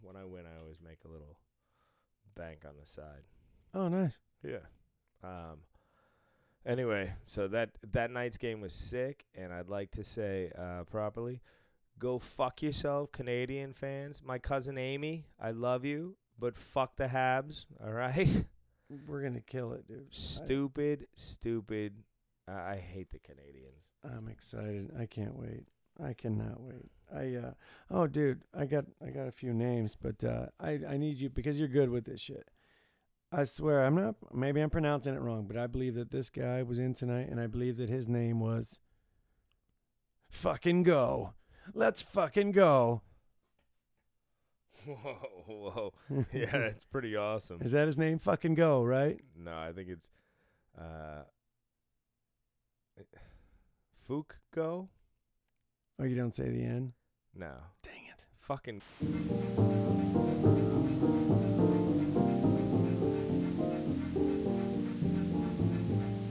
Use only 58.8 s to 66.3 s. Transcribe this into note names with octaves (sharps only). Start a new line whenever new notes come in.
F1 D#2 D3
A#2 G3 A#3
A2 G3 D4
F2 D3 G3
G1 G2 D#3 A#3 F4
A#1 A2 A3 D#4 G4
D2 C3 D#3
G2 D#3 A#3
A#1 A2 G3 D4
D3 F3 A3 D#4 A#4
G1 G2 D#3
C3 G3 A#3 F4
A1 A2 G3 C4 D#4
A1 A2 F3 C4 G4
D2 D3 A3 D4 G4
F1 F2 D3 F3
D#3 A#3 F4 C5 D#5
F1 F2 D3
D2 D3 A3 C4 G4
A#2 G3 A#3 F4
G2 D3 F3 A#3
F1 F2 D3 G3
D2 D3 F3 A#3
A1 A2 F3 C4
A#1 A2 G3